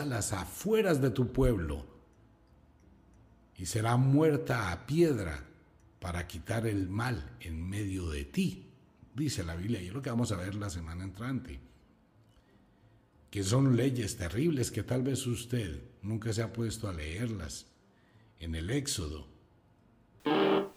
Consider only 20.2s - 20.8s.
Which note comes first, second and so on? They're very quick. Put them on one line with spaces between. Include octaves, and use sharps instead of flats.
D3 D#3 G3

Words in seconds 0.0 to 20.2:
a las afueras de tu pueblo y será muerta a piedra para quitar el mal en medio de ti, dice la Biblia, y es lo que vamos a ver la semana entrante, que son leyes terribles que tal vez usted nunca se ha puesto a leerlas en el Éxodo.